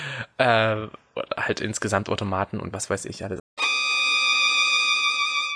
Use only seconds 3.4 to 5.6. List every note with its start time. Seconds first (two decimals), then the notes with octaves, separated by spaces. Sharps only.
3.58 D6 D#6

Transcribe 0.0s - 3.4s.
äh, oder halt insgesamt Automaten und was weiß ich alles.